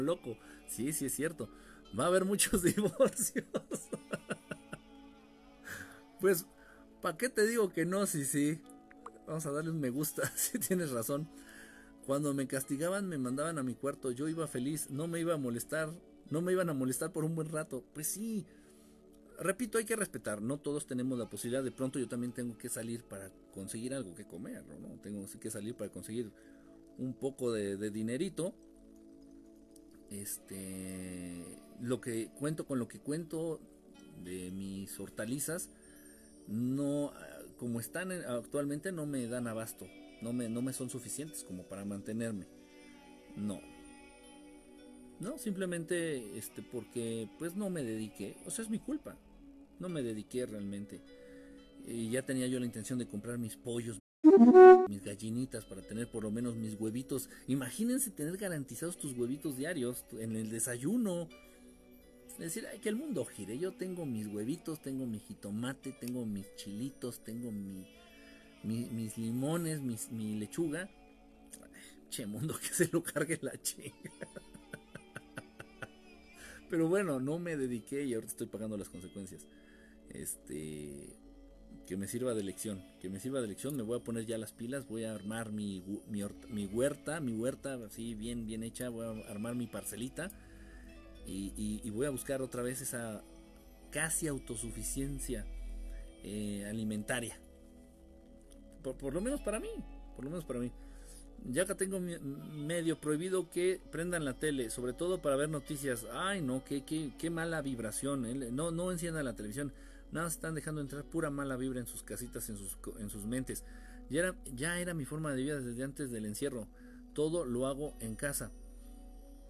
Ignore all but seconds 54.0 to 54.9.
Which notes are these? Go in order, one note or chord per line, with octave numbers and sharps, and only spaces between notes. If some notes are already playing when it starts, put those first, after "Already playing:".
D#4
G4
A#3
B3
F#4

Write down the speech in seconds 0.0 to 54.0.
loco. Sí, sí es cierto. Va a haber muchos divorcios. pues, ¿para qué te digo que no? Sí, sí. Vamos a darle un me gusta, si tienes razón. Cuando me castigaban me mandaban a mi cuarto, yo iba feliz, no me iba a molestar, no me iban a molestar por un buen rato. Pues sí, repito, hay que respetar, no todos tenemos la posibilidad, de pronto yo también tengo que salir para conseguir algo que comer, ¿no? Tengo que salir para conseguir un poco de, dinerito. Este, lo que cuento con lo que cuento de mis hortalizas, no como están actualmente no me dan abasto, no me, no me son suficientes como para mantenerme. No. No, simplemente este porque pues no me dediqué, o sea, es mi culpa. No me dediqué realmente. Y ya tenía yo la intención de comprar mis pollos,